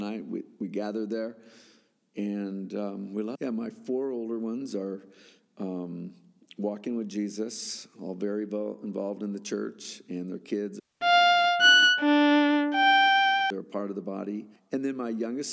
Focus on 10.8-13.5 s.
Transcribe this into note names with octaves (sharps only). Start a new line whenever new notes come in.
F5
F#6
D4
G5